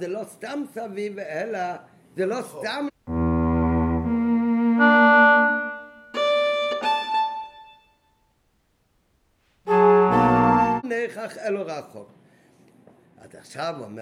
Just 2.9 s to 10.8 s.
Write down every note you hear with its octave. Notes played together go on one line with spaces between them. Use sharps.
E2
A#3
D4
D5
A5
F#3 G#4 A5
B1 A#3 A5